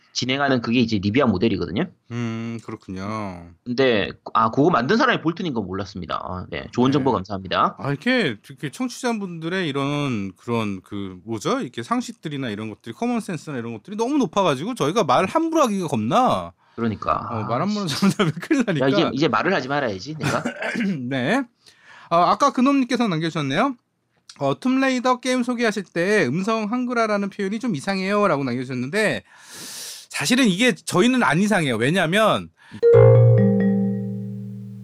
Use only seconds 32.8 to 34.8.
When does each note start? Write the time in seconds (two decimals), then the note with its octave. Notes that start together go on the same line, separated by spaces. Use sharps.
32.83 A#4
32.93 A#2 G#4 C5
33.15 A#2
33.38 G3
33.60 G3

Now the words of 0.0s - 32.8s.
진행하는 그게 이제 리비아 모델이거든요. 음, 그렇군요. 근데 아 그거 만든 사람이 볼튼인 건 몰랐습니다. 아, 네, 좋은 네. 정보 감사합니다. 아, 이렇게, 이렇게 청취자분들의 이런 그런 그 뭐죠? 이렇게 상식들이나 이런 것들이 common sense나 이런 것들이 너무 높아가지고 저희가 말 함부로 하기가 겁나. 그러니까 어, 말 함부로 잘못하면 큰일 야 나니까. 이제 이제 말을 하지 말아야지 내가. 네. 어, 아까 그놈님께서 남겨주셨네요. 어, 툼레이더 게임 소개하실 때 음성 한글화라는 표현이 좀 이상해요. 라고 남겨주셨는데, 사실은 이게 저희는 안 이상해요. 왜냐면,